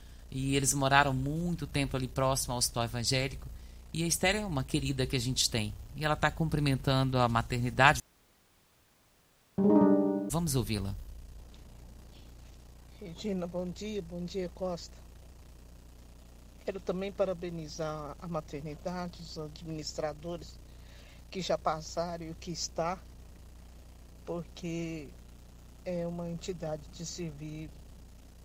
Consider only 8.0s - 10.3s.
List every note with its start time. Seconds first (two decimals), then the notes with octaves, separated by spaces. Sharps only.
9.58 G3
9.64 G#3
9.70 D#4
9.75 D4
9.81 G3